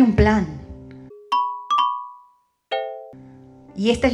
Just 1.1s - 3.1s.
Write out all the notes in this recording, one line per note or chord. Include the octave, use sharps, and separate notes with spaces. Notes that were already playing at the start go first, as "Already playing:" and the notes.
Already playing: G#4
B5 C#6
D6
B5 C#6
A4 C5 E5 G5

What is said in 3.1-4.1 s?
Y esta es